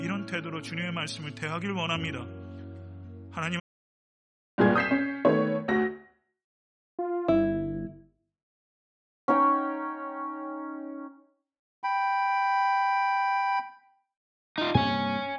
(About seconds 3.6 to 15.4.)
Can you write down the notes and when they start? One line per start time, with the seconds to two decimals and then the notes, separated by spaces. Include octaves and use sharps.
4.58 C#2 G2 A#2 G#4 G#6
4.75 D#6 G6 B6 C7 E7
4.91 C#4
5.25 D#3 A3 B3 C#5
5.68 D2 F#4 A#6
6.99 F4
7.28 G1 E4
9.28 C#4 D#4 C#5 G5
11.84 G5 B5
14.58 D#4 F4
14.75 G2 C3 A#3 C#5 G#5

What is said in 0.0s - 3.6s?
이런 태도로 주님의 말씀을 대하기를 원합니다. 하나님